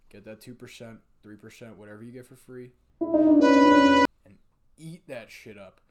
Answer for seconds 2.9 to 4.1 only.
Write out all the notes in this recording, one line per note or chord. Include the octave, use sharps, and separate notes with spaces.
E4
D#4
D4
C#4 B4
D4
C#4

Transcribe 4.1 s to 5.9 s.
and eat that shit up.